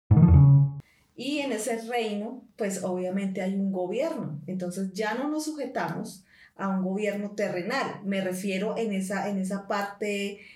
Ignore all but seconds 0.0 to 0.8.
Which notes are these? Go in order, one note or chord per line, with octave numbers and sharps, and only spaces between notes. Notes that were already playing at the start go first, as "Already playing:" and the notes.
G#2
D#3
F3
E2
C#3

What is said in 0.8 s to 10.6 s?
Y en ese reino, pues obviamente hay un gobierno. Entonces ya no nos sujetamos a un gobierno terrenal. Me refiero en esa, en esa parte